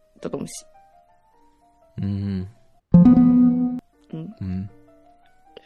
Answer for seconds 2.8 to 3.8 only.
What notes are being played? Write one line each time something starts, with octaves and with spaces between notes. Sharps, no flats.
F3
B3
B3